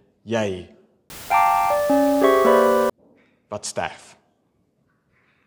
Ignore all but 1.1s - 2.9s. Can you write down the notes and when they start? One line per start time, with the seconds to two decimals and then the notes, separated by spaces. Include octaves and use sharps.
1.30 F5 G5 A5 A#5 D6
1.70 D5
1.90 C#4 D5
2.21 G4 G#4 C5 E5 C#6
2.45 A#3 G4 B4 C5 D5 B5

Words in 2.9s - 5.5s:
wat sterf.